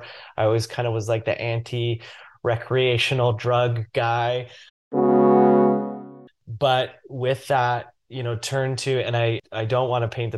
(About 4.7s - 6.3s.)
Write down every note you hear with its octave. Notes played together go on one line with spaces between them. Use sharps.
C#3 G#3 B3 F#4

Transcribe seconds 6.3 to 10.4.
But with that, you know turn to and i i don't want to paint the